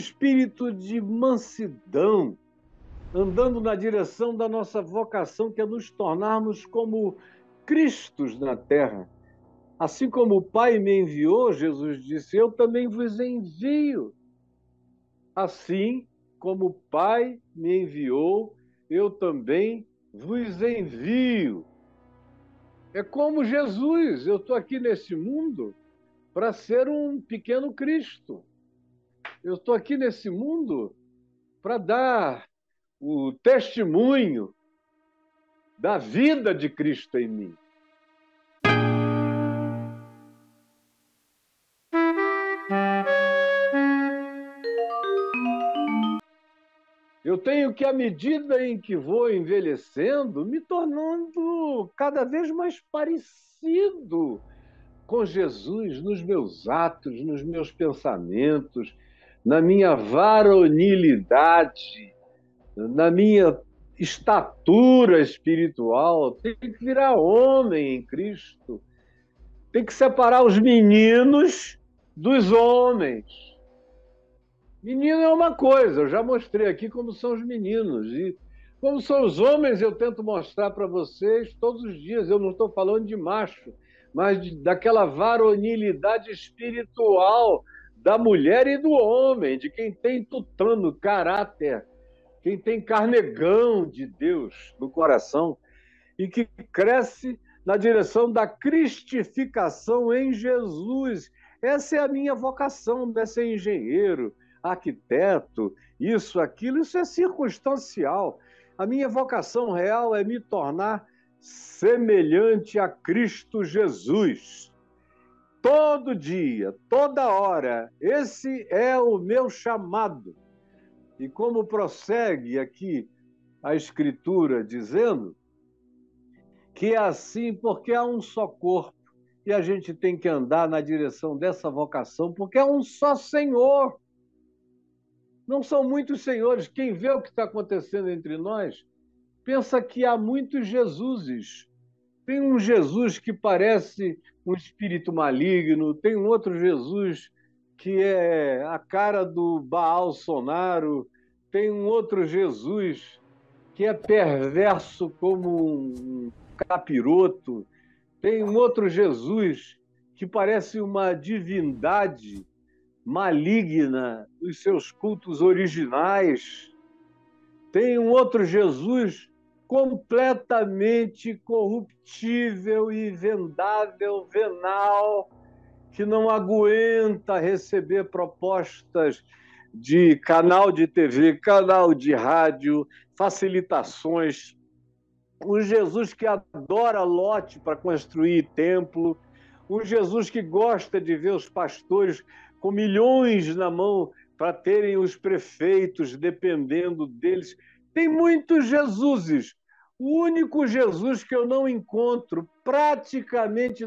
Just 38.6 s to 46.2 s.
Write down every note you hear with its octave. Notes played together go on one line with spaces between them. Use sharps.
A#2 D4 G#4 G5
E4
G4
G3
C#5
C#4
A#4
F5
D6
G4
D#6
B3
F5
F5
D4
A3
D#4